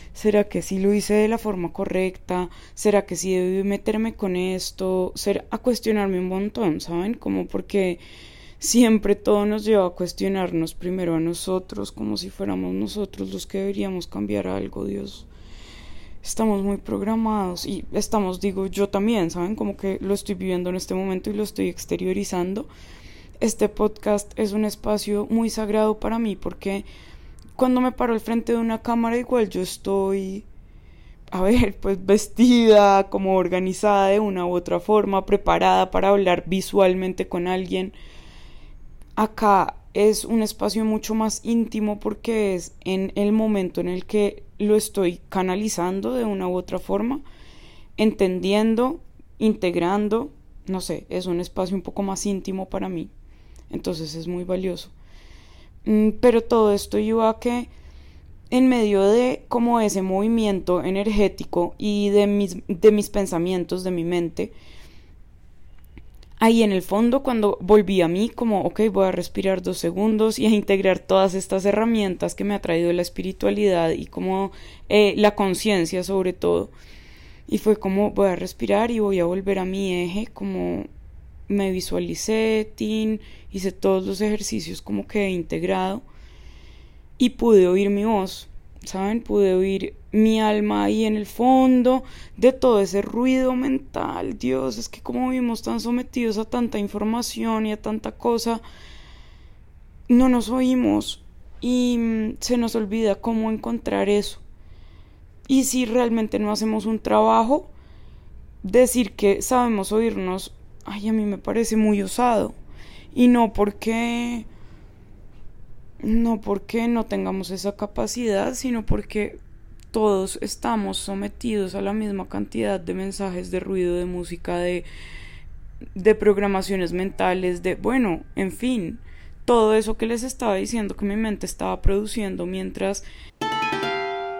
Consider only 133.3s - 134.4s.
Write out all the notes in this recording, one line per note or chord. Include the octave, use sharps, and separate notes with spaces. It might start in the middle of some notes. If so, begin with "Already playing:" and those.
A4
B5
G#5
G4
F5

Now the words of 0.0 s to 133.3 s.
¿Será que sí lo hice de la forma correcta? ¿Será que sí debí meterme con esto? ¿Será a cuestionarme un montón, ¿saben? Como porque Siempre todo nos lleva a cuestionarnos primero a nosotros, como si fuéramos nosotros los que deberíamos cambiar algo, Dios. Estamos muy programados y estamos, digo, yo también, ¿saben? Como que lo estoy viviendo en este momento y lo estoy exteriorizando. Este podcast es un espacio muy sagrado para mí porque cuando me paro al frente de una cámara igual yo estoy a ver, pues vestida, como organizada de una u otra forma, preparada para hablar visualmente con alguien acá es un espacio mucho más íntimo porque es en el momento en el que lo estoy canalizando de una u otra forma, entendiendo, integrando, no sé, es un espacio un poco más íntimo para mí, entonces es muy valioso. Mm, pero todo esto lleva a que en medio de como ese movimiento energético y de mis, de mis pensamientos, de mi mente, ahí en el fondo cuando volví a mí como, ok, voy a respirar dos segundos y a integrar todas estas herramientas que me ha traído la espiritualidad y como eh, la conciencia sobre todo. Y fue como voy a respirar y voy a volver a mi eje, como me visualicé, tin, hice todos los ejercicios como que he integrado y pude oír mi voz ¿saben? Pude oír mi alma ahí en el fondo de todo ese ruido mental. Dios, es que como vivimos tan sometidos a tanta información y a tanta cosa, no nos oímos y mm, se nos olvida cómo encontrar eso. Y si realmente no hacemos un trabajo, decir que sabemos oírnos, ay, a mí me parece muy osado. Y no porque no porque no tengamos esa capacidad, sino porque todos estamos sometidos a la misma cantidad de mensajes, de ruido, de música, de, de programaciones mentales, de, bueno, en fin, todo eso que les estaba diciendo que mi mente estaba produciendo mientras